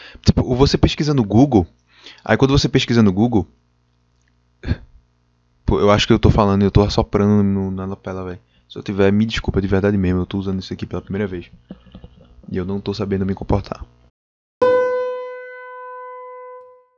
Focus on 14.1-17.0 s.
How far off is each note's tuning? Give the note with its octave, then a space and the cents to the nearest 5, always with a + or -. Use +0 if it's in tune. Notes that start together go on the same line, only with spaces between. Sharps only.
B4 +25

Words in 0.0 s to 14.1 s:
Tipo, você pesquisa no Google. Aí quando você pesquisa no Google. Pô, eu acho que eu tô falando eu tô assoprando no, na lapela, velho. Se eu tiver, me desculpa de verdade mesmo. Eu tô usando isso aqui pela primeira vez. E eu não tô sabendo me comportar